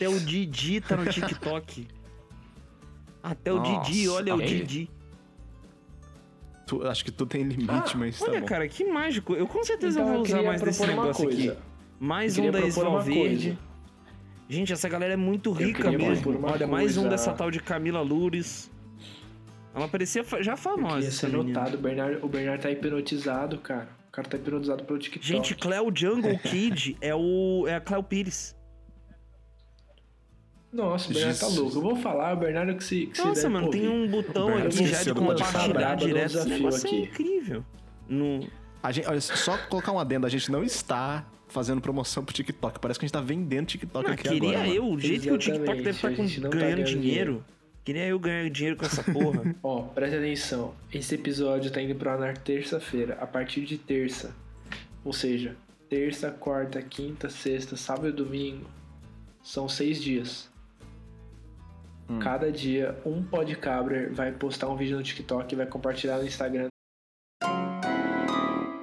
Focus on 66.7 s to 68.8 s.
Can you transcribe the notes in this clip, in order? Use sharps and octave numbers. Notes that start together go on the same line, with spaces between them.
C#2 F#3 F5 C6
D#1 C4 C#4 E4 F#5
D6 D#6